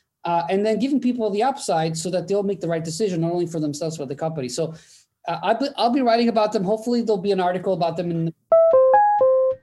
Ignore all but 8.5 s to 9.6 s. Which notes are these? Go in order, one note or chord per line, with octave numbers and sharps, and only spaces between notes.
E5
C5
G#5
C5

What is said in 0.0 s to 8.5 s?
uh, and then giving people the upside so that they'll make the right decision not only for themselves but the company. So uh, I'll, be, I'll be writing about them. Hopefully, there'll be an article about them. In